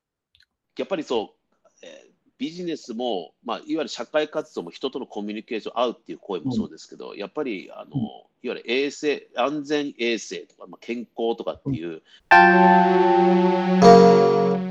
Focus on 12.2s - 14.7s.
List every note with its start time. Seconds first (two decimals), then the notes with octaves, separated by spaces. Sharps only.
12.31 F#3 F4 G5 A5
13.82 C#3 A#3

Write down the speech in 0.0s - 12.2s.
やっぱりそう、えービジネスも、まあ、いわゆる社会活動も人とのコミュニケーション、合うっていう声もそうですけど、やっぱりあの、うん。いわゆる衛生、安全衛生とか、まあ、健康とかっていう、いわ